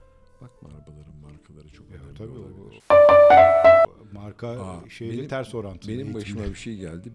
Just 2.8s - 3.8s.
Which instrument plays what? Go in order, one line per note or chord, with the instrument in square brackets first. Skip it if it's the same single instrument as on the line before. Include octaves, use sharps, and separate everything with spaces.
[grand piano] D5
D5
F#5
E5
E5